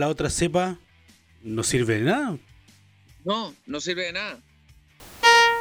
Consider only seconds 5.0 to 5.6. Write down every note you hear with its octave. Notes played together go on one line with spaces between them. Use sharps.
A#4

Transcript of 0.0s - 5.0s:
la otra cepa, no sirve de nada. No, no sirve de nada.